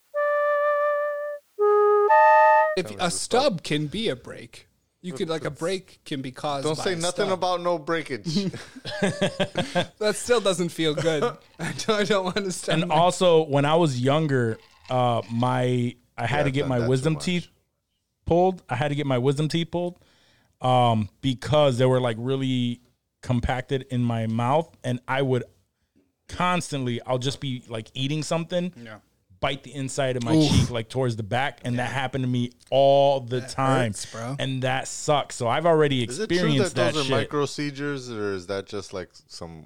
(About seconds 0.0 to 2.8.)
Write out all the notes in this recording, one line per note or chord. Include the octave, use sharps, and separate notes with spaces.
D5
G#4
D#5 A5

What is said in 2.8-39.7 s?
if time a it's stub can be a break, you could like a break can be caused. By the street. Don't by say a nothing stub. about no breakage. that. Still doesn't feel good. I don't, I don't want to stub. and my- also, when I was younger, uh, my I had Yeah, to get my wisdom teeth pulled. I had to get my wisdom teeth pulled um, because they were like really compacted in my mouth, and I would constantly I'll just be like eating something, Yeah. bite the inside of my cheek like towards the back, and that happened to me all the time, hurts, bro. And that sucks. So I've already Is it true that experienced that, those are shit. micro seizures, or is that just like some